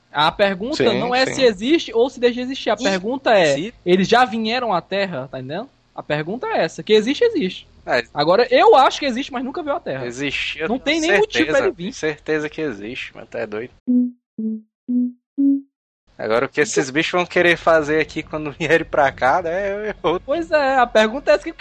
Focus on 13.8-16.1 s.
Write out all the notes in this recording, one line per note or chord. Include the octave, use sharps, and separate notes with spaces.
B3
A3
B3
C#4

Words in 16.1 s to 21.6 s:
Agora o que esses bichos vão querer fazer aqui quando vierem pra cá, né? outro. Pois é, a pergunta é